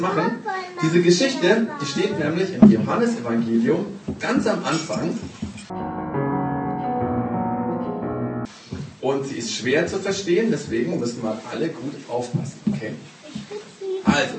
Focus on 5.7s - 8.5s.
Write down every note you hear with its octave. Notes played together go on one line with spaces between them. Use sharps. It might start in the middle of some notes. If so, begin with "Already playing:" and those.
Already playing: G#1 F#3
D#2
D#2
C#3
F#3
D#2
F#3
B3
A#1
A#2
F#3
B3
F3
G#3
B1
A#2